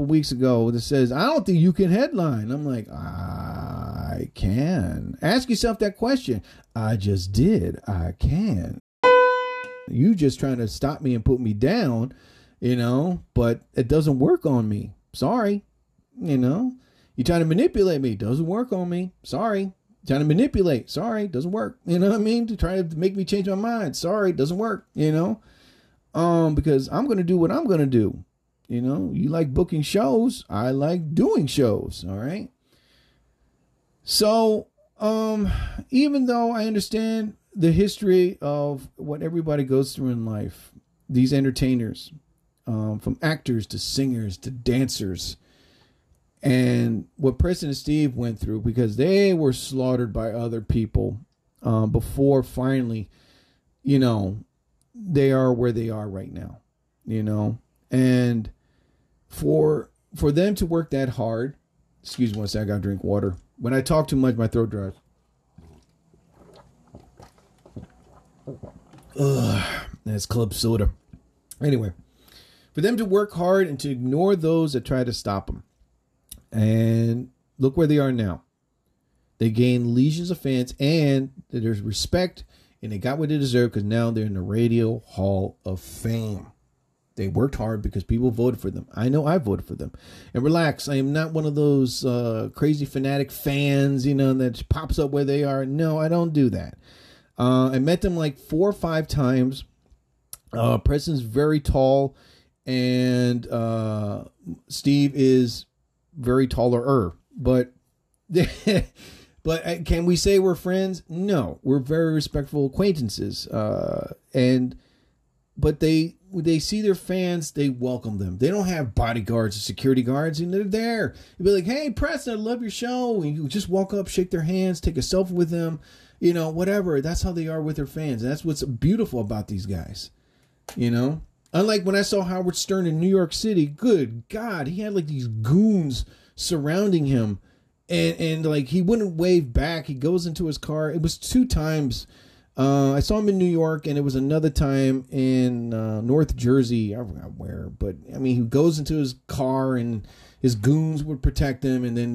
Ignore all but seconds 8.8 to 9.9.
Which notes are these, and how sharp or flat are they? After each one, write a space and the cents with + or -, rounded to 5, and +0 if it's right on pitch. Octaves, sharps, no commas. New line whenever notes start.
B4 +20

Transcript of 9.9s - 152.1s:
You just trying to stop me and put me down, you know, but it doesn't work on me. Sorry. You know, you trying to manipulate me. Doesn't work on me. Sorry. Trying to manipulate. Sorry. Doesn't work. You know what I mean? To try to make me change my mind. Sorry. Doesn't work. You know, um, because I'm going to do what I'm going to do You know, you like booking shows. I like doing shows. All right. So, um, even though I understand the history of what everybody goes through in life, these entertainers, um, from actors to singers to dancers, and what Preston and Steve went through because they were slaughtered by other people um, before finally, you know, they are where they are right now, you know, and for for them to work that hard. Excuse me one second, I gotta drink water. When I talk too much, my throat dries. Ugh, that's club soda. Anyway, for them to work hard and to ignore those that try to stop them. And look where they are now. They gained legions of fans and there's respect and they got what they deserve because now they're in the Radio Hall of Fame. They worked hard because people voted for them. I know I voted for them. And relax, I am not one of those uh, crazy fanatic fans, you know, that pops up where they are. No, I don't do that. Uh, I met them like four or five times. Uh, Preston's very tall, and uh, Steve is very taller. But but uh, can we say we're friends? No, we're very respectful acquaintances. Uh, and but they they see their fans, they welcome them. They don't have bodyguards or security guards, and they're there. You'd be like, "Hey, Preston, I love your show," and you just walk up, shake their hands, take a selfie with them, you know, whatever. That's how they are with their fans. And that's what's beautiful about these guys, you know. Unlike when I saw Howard Stern in New York City, good God, he had like these goons surrounding him, and and like he wouldn't wave back. He goes into his car. It was two times uh, I saw him in New York, and it was another time in uh, North Jersey. I forgot where, but I mean, he goes into his car, and his goons would protect him, and then